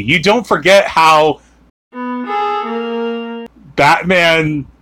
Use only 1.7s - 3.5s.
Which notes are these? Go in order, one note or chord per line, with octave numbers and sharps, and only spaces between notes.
B3
G#4 A4
A#3 A#4